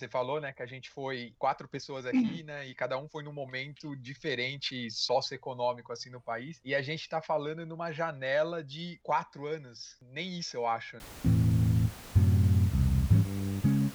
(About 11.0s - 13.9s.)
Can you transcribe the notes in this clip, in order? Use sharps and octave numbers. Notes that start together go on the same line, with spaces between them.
E1 A2 E3 C4
F#2 A2 C3 F#3
E1 C2
G#2 E3 G3 C#4
G2
C#3 G#3 C#4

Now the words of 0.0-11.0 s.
você falou, né, que a gente foi quatro pessoas aqui, né, e cada um foi num momento diferente socioeconômico assim no país. E a gente tá falando numa janela de quatro anos. Nem isso eu acho,